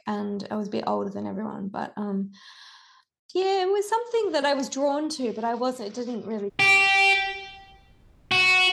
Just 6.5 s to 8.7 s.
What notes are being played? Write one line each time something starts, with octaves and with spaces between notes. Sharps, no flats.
G4
F#4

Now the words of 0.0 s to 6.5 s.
And I was a bit older than everyone. But um yeah, it was something that I was drawn to, but I wasn't, it didn't really